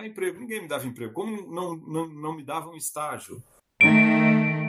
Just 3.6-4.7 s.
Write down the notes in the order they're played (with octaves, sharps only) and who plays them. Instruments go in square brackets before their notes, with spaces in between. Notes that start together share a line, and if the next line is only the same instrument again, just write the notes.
[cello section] D#3 A3 [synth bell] D7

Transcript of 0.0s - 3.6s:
emprego. Ninguém me dava emprego. Como não, não, não me davam estágio,